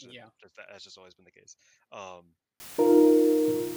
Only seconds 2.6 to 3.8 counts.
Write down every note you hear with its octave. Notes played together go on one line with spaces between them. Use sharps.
D#4 F4 A#4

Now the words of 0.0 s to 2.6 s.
just, Yeah. just that's just always been the case. Um,